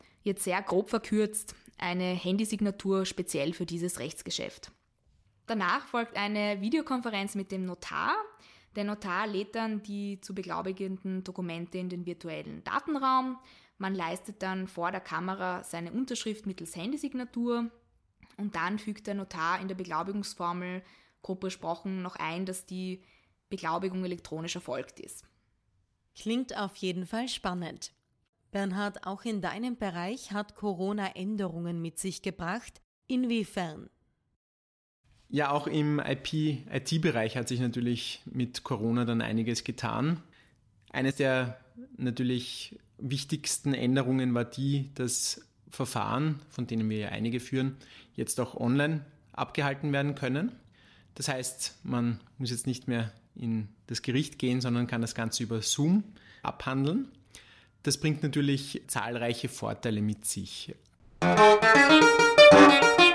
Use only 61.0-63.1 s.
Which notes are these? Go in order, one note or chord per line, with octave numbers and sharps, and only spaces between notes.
F2
G#3
A3
C#4
D#4
A#4
A#4
D5
F#2
C#4
A#4
F4